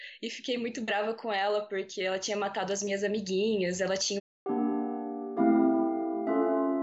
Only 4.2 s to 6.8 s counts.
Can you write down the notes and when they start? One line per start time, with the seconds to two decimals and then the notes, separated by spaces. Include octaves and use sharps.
4.46 A#3 D4 G4 F#5
5.37 A3 C4 E4 G4 F5
6.27 C#4 F4 A4 E5